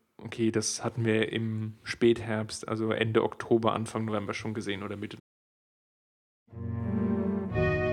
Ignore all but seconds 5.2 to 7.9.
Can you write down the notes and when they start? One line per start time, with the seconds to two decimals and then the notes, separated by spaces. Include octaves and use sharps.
6.50 F#2 A#2
6.80 G3 A3
7.51 F#1 D#2 A2 F#4 D#5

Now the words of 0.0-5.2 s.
okay, das hatten wir im Spätherbst, also Ende Oktober, Anfang November schon gesehen oder Mitte